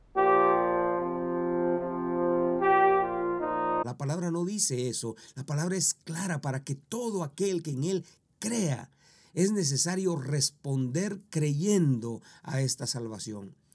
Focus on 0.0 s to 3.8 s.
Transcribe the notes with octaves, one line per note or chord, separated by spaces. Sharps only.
A#2 F3 G4
C3 F3
C3 F3
A#2 F3 G4
F4
A#2 F3 D#4